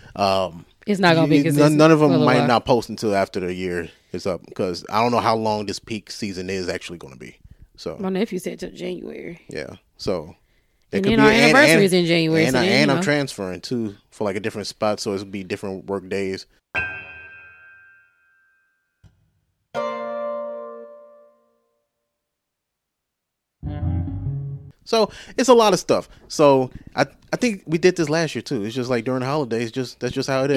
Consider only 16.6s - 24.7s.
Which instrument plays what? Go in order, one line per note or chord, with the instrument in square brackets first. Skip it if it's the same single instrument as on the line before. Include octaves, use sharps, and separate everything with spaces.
[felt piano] G6 D#7 E7
[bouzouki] A#3 C5 D5
[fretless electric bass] C#2 G2 D3
F2 A#2 D3 D#3
G1 C#4
C#3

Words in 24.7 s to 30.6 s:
So it's a lot of stuff. So I I think we did this last year too. It's just like during the holidays, just that's just how it is.